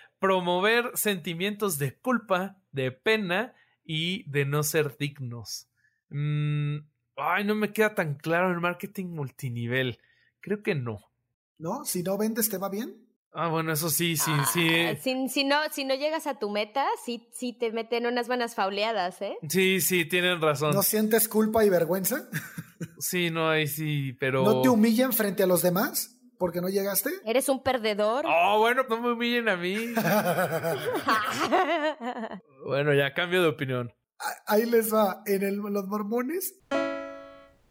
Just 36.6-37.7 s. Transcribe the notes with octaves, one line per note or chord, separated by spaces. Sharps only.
C#4 E4